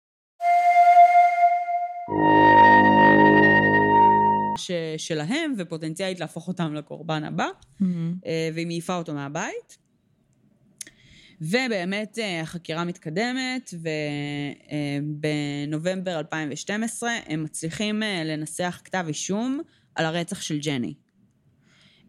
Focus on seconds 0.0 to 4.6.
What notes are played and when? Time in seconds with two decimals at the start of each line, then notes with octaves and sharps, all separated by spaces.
0.41 F5
2.10 G#1 A#5